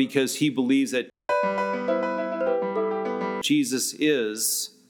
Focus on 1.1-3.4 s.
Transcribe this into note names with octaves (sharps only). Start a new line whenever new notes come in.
B4 D5
G3
B4
B3
E4 C5
B4
E4
E4
C5
G4 B4
G3
E4 A4
G4
B3
G3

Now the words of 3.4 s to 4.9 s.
Jesus is